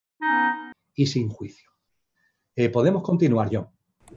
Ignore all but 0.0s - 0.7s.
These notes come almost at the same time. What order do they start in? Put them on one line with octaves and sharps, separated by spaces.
D#4 C#4 B3